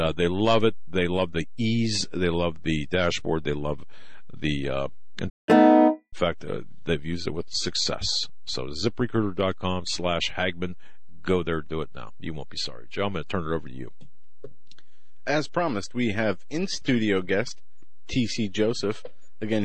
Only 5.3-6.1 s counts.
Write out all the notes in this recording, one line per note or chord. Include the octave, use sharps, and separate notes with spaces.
A3 B3 D#4